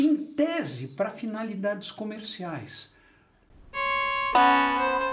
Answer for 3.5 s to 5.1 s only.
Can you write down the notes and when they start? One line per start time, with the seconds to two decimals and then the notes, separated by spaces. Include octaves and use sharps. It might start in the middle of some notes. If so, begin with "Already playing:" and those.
3.75 C#5 C6
4.35 B3 C#4 A5
4.78 C5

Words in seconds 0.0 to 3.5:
em tese para finalidades comerciais